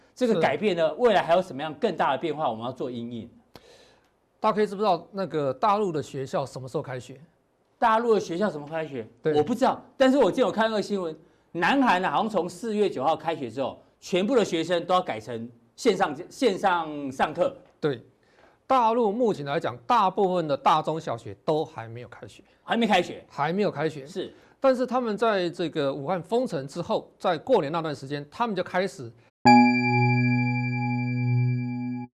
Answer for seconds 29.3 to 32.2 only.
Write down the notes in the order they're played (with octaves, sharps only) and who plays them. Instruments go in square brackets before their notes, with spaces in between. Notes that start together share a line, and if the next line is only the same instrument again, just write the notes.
[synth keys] B2 G#5 D7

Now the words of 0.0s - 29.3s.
这个改变呢，未来还有什么样更大的变化？我们要做阴影。大家可以知不知道那个大陆的学校什么时候开学？大陆的学校什么开学？对，我不知道。但是我记得我看那个新闻，南韩呢好像从四月九号开学之后，全部的学生都要改成线上线上上课。对，大陆目前来讲，大部分的大中小学都还没有开学，还没开学，还没有开学。是，但是他们在这个武汉封城之后，在过年那段时间，他们就开始。